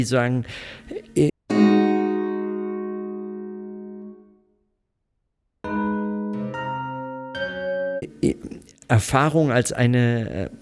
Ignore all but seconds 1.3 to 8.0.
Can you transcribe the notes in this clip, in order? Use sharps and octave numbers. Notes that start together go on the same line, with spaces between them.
G#3 D#4 F#4
G#3 D#4 B4
C3
A#5 F6
F#3 C#4 C#5 G6